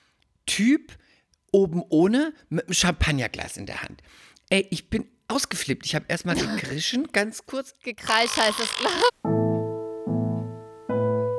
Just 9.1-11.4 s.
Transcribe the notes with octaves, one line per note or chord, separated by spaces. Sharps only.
A2 E3 B3 E4 A4
A2 E3 B3
A2 B4